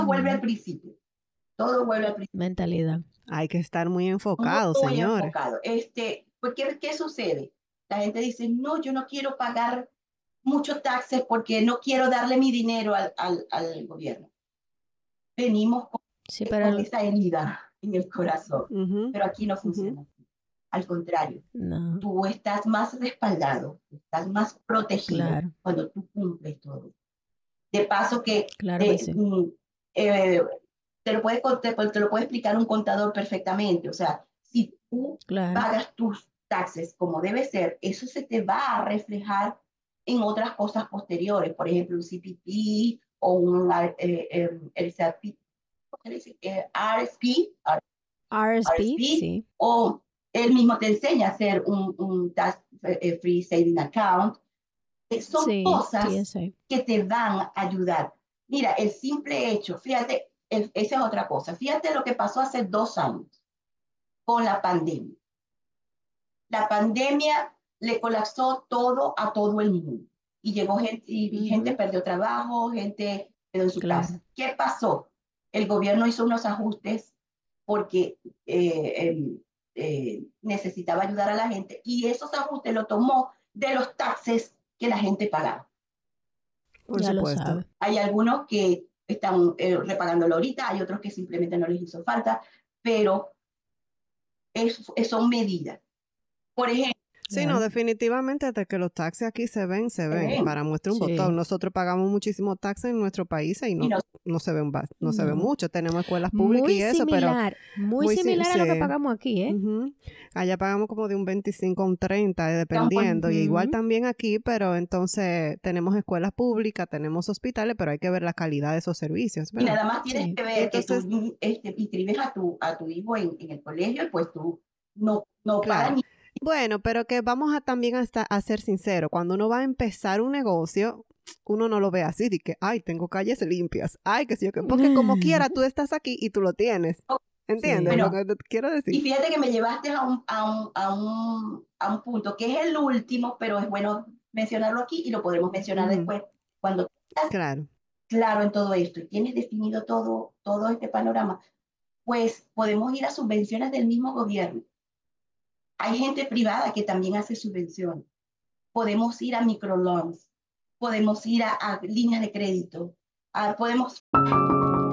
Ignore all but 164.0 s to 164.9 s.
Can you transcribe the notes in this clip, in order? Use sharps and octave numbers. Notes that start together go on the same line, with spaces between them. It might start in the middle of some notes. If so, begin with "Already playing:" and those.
C#3 E6
F#3 D6
C#3 D6
C#6
F#3
D6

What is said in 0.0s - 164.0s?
vuelve al principio. Todo vuelve al principio. Mentalidad. Hay que estar muy enfocado, muy señor. enfocado. Este, porque, ¿qué sucede? La gente dice, no, yo no quiero pagar muchos taxes porque no quiero darle mi dinero al, al, al gobierno. Venimos con, esa herida en el corazón, pero aquí no funciona. Al contrario, tú estás más respaldado, estás más protegido cuando tú cumples todo. De paso que, eh, mm, eh, te, lo puede, te, lo puede explicar un contador perfectamente. O sea, si tú pagas tus taxes como debe ser, eso se te va a reflejar en otras cosas posteriores, por ejemplo, un CPP o un eh, em, el, RSP, RSP, sí. o él mismo te enseña a hacer un, un tax eh, free saving account. Eh, son cosas que te van a ayudar. Mira, el simple hecho, fíjate, esa es otra cosa. Fíjate lo que pasó hace dos años con la pandemia. La pandemia le colapsó todo a todo el mundo. Y llegó gente, y gente perdió trabajo, gente quedó en su casa. ¿Qué pasó? El gobierno hizo unos ajustes porque eh, eh, necesitaba ayudar a la gente y esos ajustes lo tomó de los taxes que la gente pagaba. Por supuesto. Hay algunos que están eh, repagándolo ahorita, hay otros que simplemente no les hizo falta, pero es, son medidas. Por ejemplo, Sí, no, definitivamente hasta que los taxes aquí se ven, se ven. Para muestra un botón. Nosotros pagamos muchísimo taxes en nuestro país y no, no, se ven no, se ve mucho. Tenemos escuelas públicas y eso, pero muy, similar a lo que pagamos aquí, ¿eh? Allá pagamos como de un 25 a un 30, dependiendo. Y igual también aquí, pero entonces tenemos escuelas públicas, tenemos hospitales, pero hay que ver la calidad de esos servicios. Y nada más tienes que ver que tú este, inscribes a tu, a tu hijo en, el colegio pues tú no, no pagas ni bueno, pero que vamos a también a, a ser sinceros, cuando uno va a empezar un negocio, uno no lo ve así, de que, ay, tengo calles limpias, ay, que sí, porque como quiera, tú estás aquí y tú lo tienes. ¿Entiendes lo que te quiero decir? Y fíjate que me llevaste a un, a, un, a, un, a un punto que es el último, pero es bueno mencionarlo aquí y lo podremos mencionar después cuando estás claro. claro en todo esto y tienes definido todo, todo este panorama, pues podemos ir a subvenciones del mismo gobierno. Hay gente privada que también hace subvenciones. Podemos ir a microloans, podemos ir a, líneas de crédito, podemos